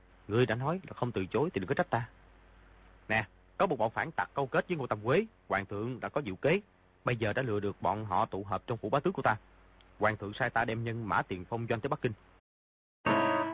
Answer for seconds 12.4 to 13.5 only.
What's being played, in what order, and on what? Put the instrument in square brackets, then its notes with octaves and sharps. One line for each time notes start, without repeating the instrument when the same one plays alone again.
[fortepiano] G#2 C3 A3 [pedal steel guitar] D#4 C#5 [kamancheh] E4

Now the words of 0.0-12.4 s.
Ngươi đã nói là không từ chối thì đừng có trách ta. Nè, có một bọn phản tặc câu kết với Ngô Tâm Quế. Hoàng thượng đã có diệu kế. Bây giờ đã lừa được bọn họ tụ hợp trong phủ bá tước của ta. Hoàng thượng sai ta đem nhân mã tiền phong doanh tới Bắc Kinh.